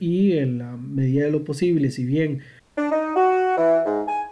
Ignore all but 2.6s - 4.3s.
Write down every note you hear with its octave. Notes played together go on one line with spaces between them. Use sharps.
D4
D#4
F#4
E3
G#2
G#5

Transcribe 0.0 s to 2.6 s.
Y en la medida de lo posible, si bien